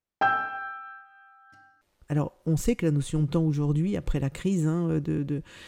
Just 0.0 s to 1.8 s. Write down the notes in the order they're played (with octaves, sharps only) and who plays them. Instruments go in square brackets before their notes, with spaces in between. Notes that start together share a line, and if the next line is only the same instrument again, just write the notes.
[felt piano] G5 E6 G6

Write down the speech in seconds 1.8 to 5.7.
Alors, on sait que la notion de temps aujourd'hui, après la crise hein, de, de,